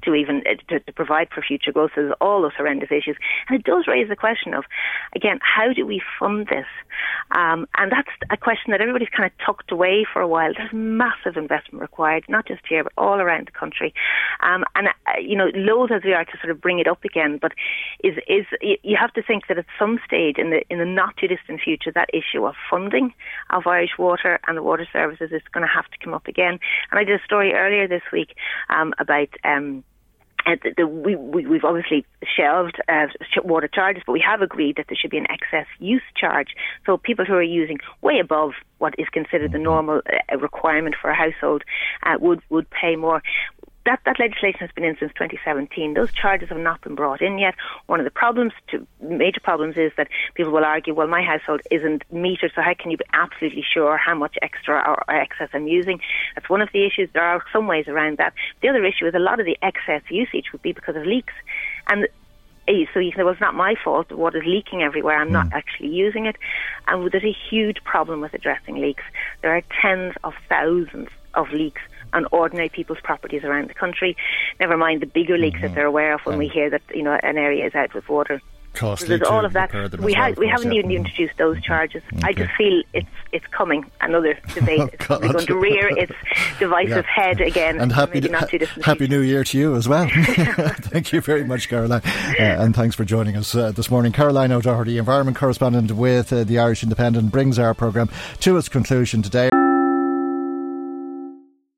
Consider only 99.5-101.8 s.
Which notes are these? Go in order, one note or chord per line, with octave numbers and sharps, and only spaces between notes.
C#4 F4 G5 E6 A6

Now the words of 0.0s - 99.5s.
to even uh, to, to provide for future growth. So there's all those horrendous issues, and it does raise the question of, again, how do we fund this? Um, and that's a question that everybody's kind of tucked away for a while. There's massive investment required, not just here, but all around the country. Um, and uh, you know, loath as we are to sort of bring it up again, but is is you have to think that at some stage in the in the not too distant future, that issue of funding of Irish Water and the water services is going to have to come up again. And I did a story earlier this week um, about. Um, uh, the, the, we, we, have obviously shelved uh, water charges, but we have agreed that there should be an excess use charge. So people who are using way above what is considered the normal uh, requirement for a household uh, would would pay more that, that legislation has been in since 2017. Those charges have not been brought in yet. One of the problems, to, major problems, is that people will argue, well, my household isn't metered, so how can you be absolutely sure how much extra or, excess I'm using? That's one of the issues. There are some ways around that. The other issue is a lot of the excess usage would be because of leaks. And eh, so you say, well, it's not my fault. The water's leaking everywhere. I'm mm. not hmm. actually using it. And there's a huge problem with addressing leaks. There are tens of thousands of leaks on ordinary people's properties around the country. Never mind the bigger leaks mm-hmm. that they're aware of when we hear that you know an area is out with water. Costly there's all of that. We as well, we haven't even introduced those charges. I just feel it's it's coming. Another debate. probably going to rear its divisive Yeah. head again. And happy, happy New Year to you as well. Thank you very much, Caroline. Uh, and thanks for joining us uh, this morning. Caroline O'Doherty, environment correspondent with uh, the Irish Independent, brings our programme to its conclusion today.